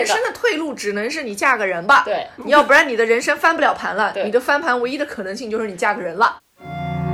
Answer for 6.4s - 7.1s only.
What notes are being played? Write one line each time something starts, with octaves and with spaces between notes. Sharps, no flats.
F2 D3 F#3 F5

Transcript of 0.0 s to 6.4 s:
人生的退路只能是你嫁个人吧，对，要不然你的人生翻不了盘了。你的翻盘唯一的可能性就是你嫁个人了。